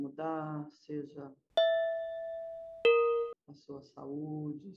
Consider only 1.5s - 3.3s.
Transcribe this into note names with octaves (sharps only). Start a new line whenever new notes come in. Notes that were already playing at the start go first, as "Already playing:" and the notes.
E5
A#4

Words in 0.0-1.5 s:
mudar, seja